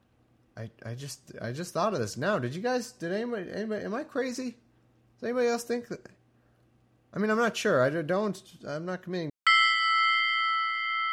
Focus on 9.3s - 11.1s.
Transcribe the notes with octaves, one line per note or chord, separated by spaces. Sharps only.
E6 B6 C7 G7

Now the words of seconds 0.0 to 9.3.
I, I just I just thought of this now. Did you guys? Did anybody? Anybody? Am I crazy? Does anybody else think that? I mean, I'm not sure. I don't. I'm not committing.